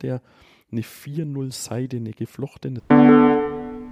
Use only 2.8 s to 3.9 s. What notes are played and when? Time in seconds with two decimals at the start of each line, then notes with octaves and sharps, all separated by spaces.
2.90 D3 B3
3.09 A4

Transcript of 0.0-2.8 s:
er eine 4-0 Seide, eine geflochtene